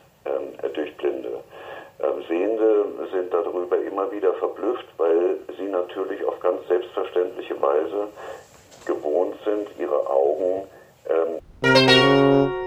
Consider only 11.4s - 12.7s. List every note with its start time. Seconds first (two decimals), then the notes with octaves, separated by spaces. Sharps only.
11.63 C3 A#4
11.75 C5
11.88 F#4 A#4
12.02 C#3